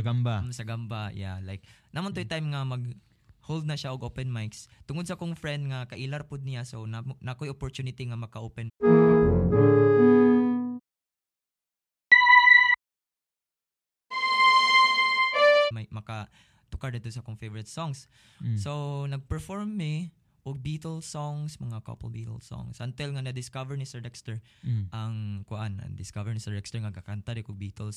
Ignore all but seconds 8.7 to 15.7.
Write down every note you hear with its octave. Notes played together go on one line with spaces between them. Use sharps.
E3 A#3 G#4
F1 F2
A2 D3 G#4
B3
B5
C6
D5